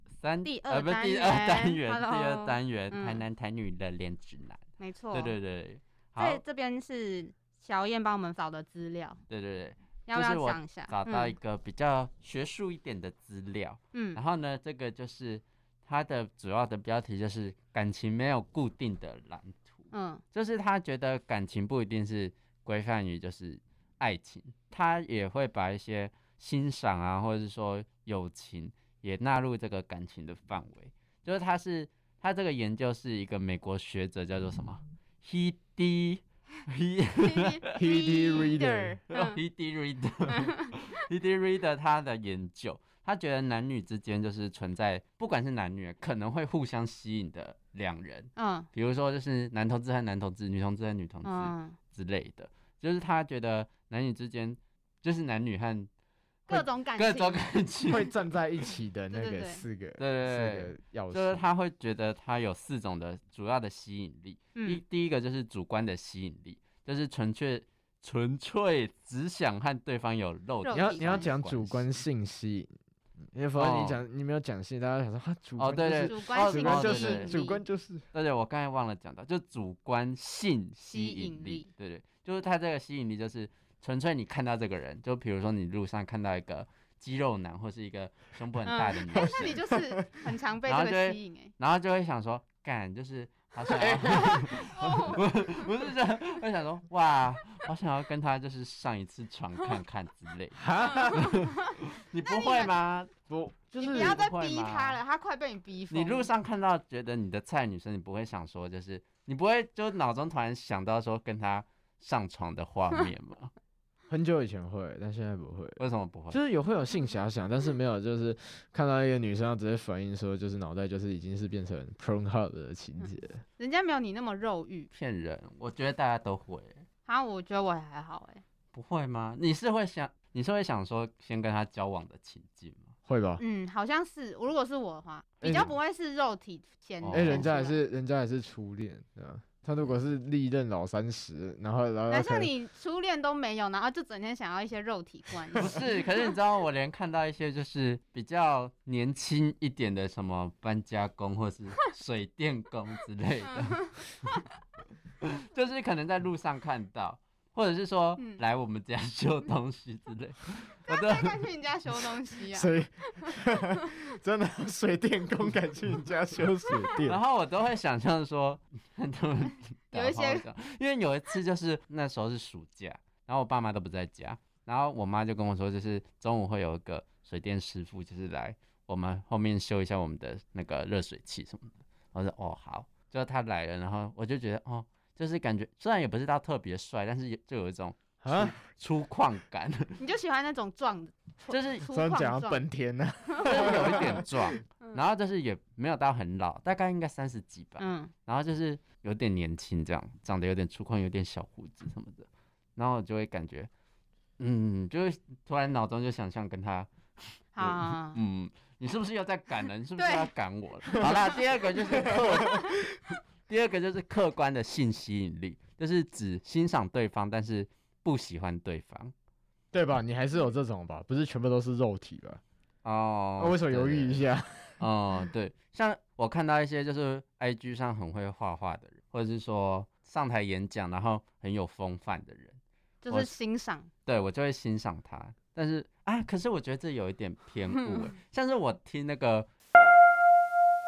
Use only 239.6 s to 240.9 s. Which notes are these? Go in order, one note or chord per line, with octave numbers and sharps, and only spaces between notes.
F5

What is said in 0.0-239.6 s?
三第二不第二单元，第二单元台南台女热恋指南。没错，对对对。好，这边是小燕帮我们找的资料。对对对，要不要讲一下？找到一个比较学术一点的资料。嗯，然后呢，这个就是它的主要的标题就是感情没有固定的蓝图。嗯，就是他觉得感情不一定是规范于就是爱情，他也会把一些欣赏啊，或者是说友情也纳入这个感情的范围。就是他是他这个研究是一个美国学者叫做什么？He D He He D Reader He D Reader He D Reader 他的研究，他觉得男女之间就是存在，不管是男女，可能会互相吸引的两人。嗯，比如说就是男同志和男同志，女同志和女同志之类的，就是他觉得男女之间就是男女和。各种感情，各种感情 会站在一起的那个四个，对对对，要就是他会觉得他有四种的主要的吸引力。第第一个就是主观的吸引力，就是纯粹纯粹只想和对方有肉。你要你要讲主观性吸引，因为否则你讲你没有讲戏，大家想说他主观哦对对，主观主观就是主观就是，对对，我刚才忘了讲到，就主观性吸引力，对对，就是他这个吸引力就是。纯粹你看到这个人，就比如说你路上看到一个肌肉男或是一个胸部很大的女 生，那你就是很常被这个吸引哎，然后就会想说，干就是好想要，不不是这，会想说哇，好想要跟他就是上一次床看看之类，你不会吗？不，就是不要再逼他了，他快被你逼疯。你路上看到觉得你的菜女生，你不会想说，就是你不会就脑中突然想到说跟他上床的画面吗？很久以前会，但现在不会。为什么不会？就是有会有性遐想，但是没有就是 看到一个女生直接反应说，就是脑袋就是已经是变成 porn hub 的情节。人家没有你那么肉欲，骗人。我觉得大家都会。啊，我觉得我还好哎。不会吗？你是会想，你是会想说先跟他交往的情境吗？会吧。嗯，好像是。如果是我的话，比较不会是肉体先。哎，人家也是人家也是初恋，对吧？他如果是历任老三十，然后然后，难像你初恋都没有，然后就整天想要一些肉体关系。不是，可是你知道，我连看到一些就是比较年轻一点的什么搬家工或是水电工之类的，就是可能在路上看到。或者是说来我们家修东西之类，我都敢去你家修东西啊！水真的水电工敢去你家修水电，然后我都会想象说，有一些，因为有一次就是那时候是暑假，然后我爸妈都不在家，然后我妈就跟我说，就是中午会有一个水电师傅，就是来我们后面修一下我们的那个热水器什么的。我说哦好，就他来了，然后我就觉得哦。就是感觉虽然也不是他特别帅，但是就有一种啊粗犷感。你就喜欢那种壮的，就是粗犷讲本田呢， 就是有一点壮，然后就是也没有到很老，大概应该三十几吧。嗯，然后就是有点年轻，这样长得有点粗犷，有点小胡子什么的，然后我就会感觉，嗯，就会突然脑中就想象跟他，好，嗯，你是不是又在赶人？是不是要赶我了？好了，第二个就是。第二个就是客观的性吸引力，就是指欣赏对方，但是不喜欢对方，对吧？你还是有这种吧？不是全部都是肉体吧？哦，为什么犹豫一下？哦，对，像我看到一些就是 I G 上很会画画的人，或者是说上台演讲然后很有风范的人，就是欣赏，对我就会欣赏他。但是啊，可是我觉得这有一点偏误， 像是我听那个。